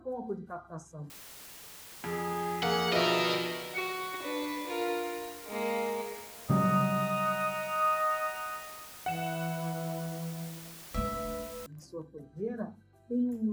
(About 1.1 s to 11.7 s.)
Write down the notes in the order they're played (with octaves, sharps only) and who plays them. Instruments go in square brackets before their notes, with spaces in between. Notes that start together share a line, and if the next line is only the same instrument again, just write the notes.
[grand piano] F2 [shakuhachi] G#4
[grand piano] F2 [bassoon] A#3 [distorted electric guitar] F#5
[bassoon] B2 [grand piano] F3 D4 E5 [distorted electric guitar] A#4 D#5
[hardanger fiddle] F#4
D4 B4
F4 A#4
G#3 A#3
[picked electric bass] C#3 F#3 G3 [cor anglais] D#5 [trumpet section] F#5 A#5 D#6
[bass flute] E3 [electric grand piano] F#5 E7
[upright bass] A3 D4 [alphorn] B4 [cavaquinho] E5